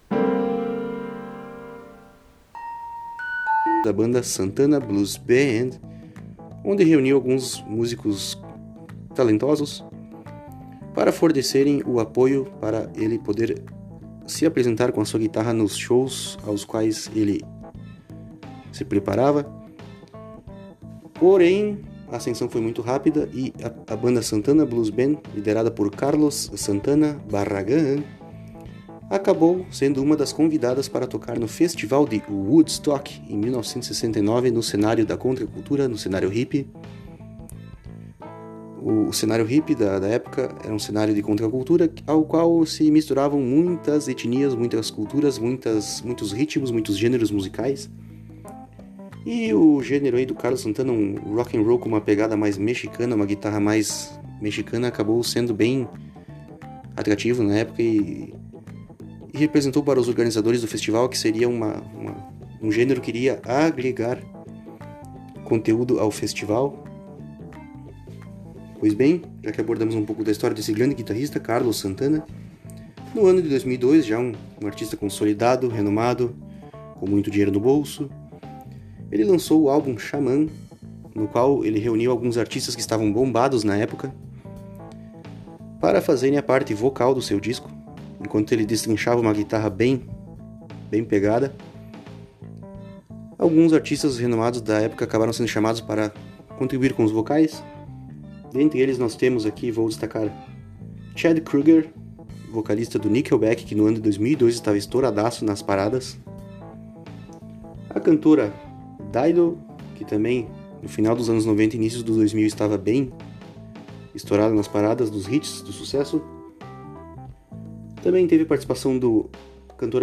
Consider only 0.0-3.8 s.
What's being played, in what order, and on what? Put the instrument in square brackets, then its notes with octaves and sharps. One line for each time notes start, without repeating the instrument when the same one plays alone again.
[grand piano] D3 G3 A#3 C4
[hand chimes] A#5
F#6
A5
E4